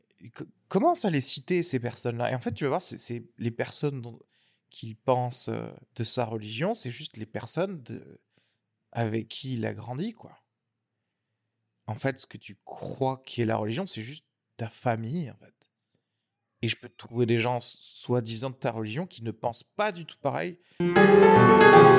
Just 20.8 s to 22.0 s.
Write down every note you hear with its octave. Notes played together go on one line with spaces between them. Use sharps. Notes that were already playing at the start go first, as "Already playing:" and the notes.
Already playing: F3
G3 G#4
A4
B2
A4
G#4
F3 G4